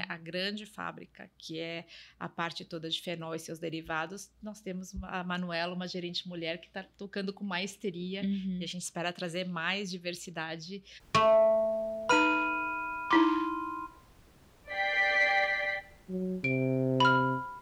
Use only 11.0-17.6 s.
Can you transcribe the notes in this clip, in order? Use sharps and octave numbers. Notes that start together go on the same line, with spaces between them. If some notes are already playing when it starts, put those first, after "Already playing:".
A3
D#4 B4 B5 F6 D#7
D#4 E4 C6 D6
D5 G5 B6 C7
F#3
C3 D7
B5 F6